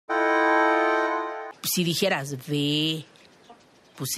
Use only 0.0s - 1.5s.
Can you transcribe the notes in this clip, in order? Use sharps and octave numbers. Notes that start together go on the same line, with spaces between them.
E4 F4 A4 D#5 F#5 G5